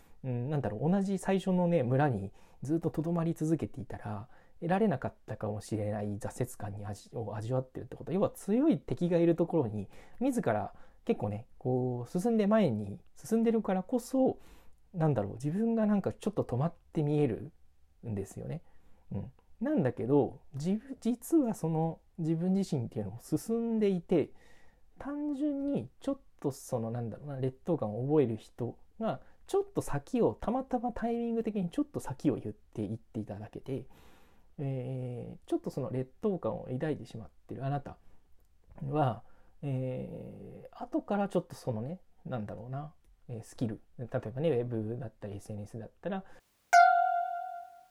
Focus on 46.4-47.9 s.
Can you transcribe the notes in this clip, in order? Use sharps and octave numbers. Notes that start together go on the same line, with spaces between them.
F5 F#5